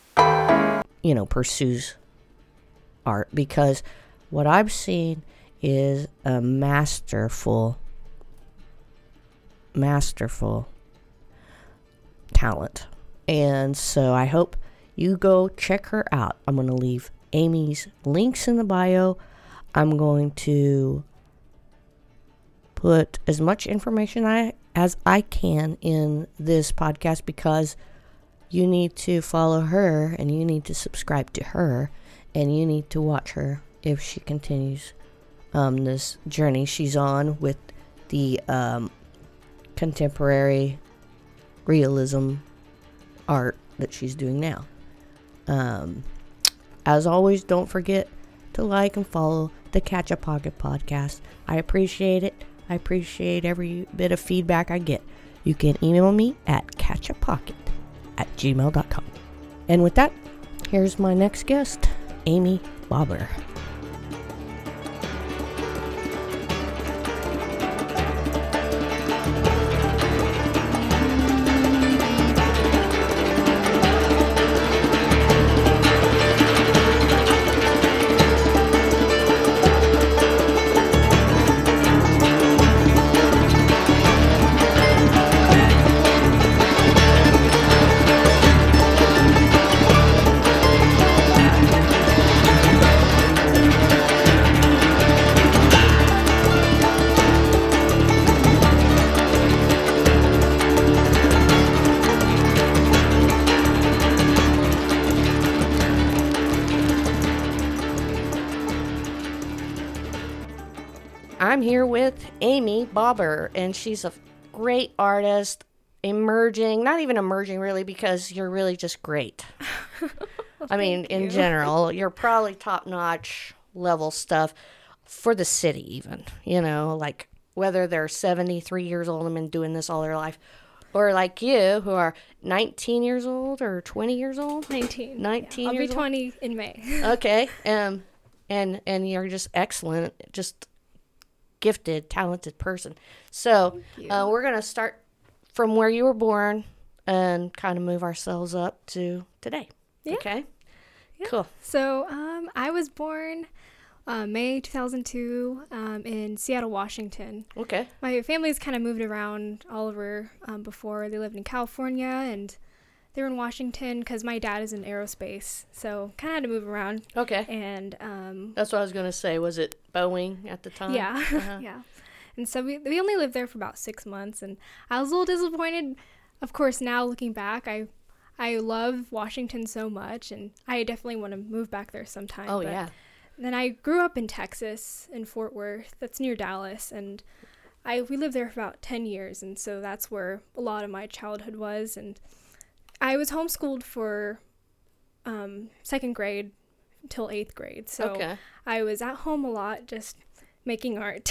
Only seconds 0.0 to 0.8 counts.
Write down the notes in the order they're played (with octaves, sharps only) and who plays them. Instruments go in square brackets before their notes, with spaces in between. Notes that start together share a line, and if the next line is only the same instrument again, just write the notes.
[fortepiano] D#2 A4 G5 [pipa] A#3 B5
[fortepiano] G#3 A#3 C#4 [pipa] E4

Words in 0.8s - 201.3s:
you know, pursues art because what I've seen is a masterful, masterful talent. And so I hope you go check her out. I'm going to leave Amy's links in the bio. I'm going to put as much information I, as I can in this podcast because you need to follow her and you need to subscribe to her and you need to watch her if she continues um, this journey she's on with the um, contemporary realism art that she's doing now. Um, as always, don't forget to like and follow the Catch a Pocket podcast. I appreciate it. I appreciate every bit of feedback I get. You can email me at catchapocket at gmail.com. And with that, here's my next guest, Amy Baber. Amy Baber, and she's a great artist, emerging, not even emerging really, because you're really just great. I mean, in general, you're probably top notch level stuff for the city, even, you know, like whether they're 73 years old and been doing this all their life, or like you, who are 19 years old or 20 years old. 19. 19 I'll be years old? 20 in May. okay um and and you're just excellent just gifted talented person. So uh, we're gonna start from where you were born and kind of move ourselves up to today. Yeah. okay? Cool. So, um, I was born uh, May 2002 um, in Seattle, Washington. okay. My family's kind of moved around all over um, before. They lived in California and they were in Washington because my dad is in aerospace. So, kind of had to move around. okay And um, that's what i was gonna say was it boeing at the time Yeah, Uh-huh. yeah. And so we we only lived there for about six months, and I was a little disappointed. Of course, now looking back, I I love Washington so much, and I definitely want to move back there sometime. oh but yeah Then I grew up in Texas, in Fort Worth. That's near Dallas, and I we lived there for about ten years, and so that's where a lot of my childhood was. And I was homeschooled for um, second grade till eighth grade, so okay I was at home a lot, just making art.